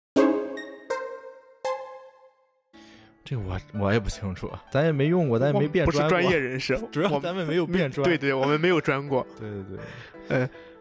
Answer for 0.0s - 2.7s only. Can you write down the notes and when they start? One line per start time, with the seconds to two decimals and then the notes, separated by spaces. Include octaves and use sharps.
0.16 C#4 D#4 E4 G#4 C5 C#5
0.57 A#6
0.90 A#4 C5
1.65 C5 G#5 A5 C6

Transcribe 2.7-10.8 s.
这我我也不清楚，咱也没用过，咱也没变不是专业，人士， 主要我咱们没有变专。对对，我们没有专过。对对对，呃